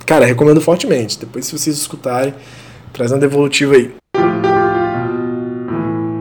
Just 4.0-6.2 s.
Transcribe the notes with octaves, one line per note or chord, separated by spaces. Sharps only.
G4
A2 F3 F4
G4
F4
F4
B2
A2 E3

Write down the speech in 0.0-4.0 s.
Cara, recomendo fortemente. Depois, se vocês escutarem, traz uma devolutiva aí.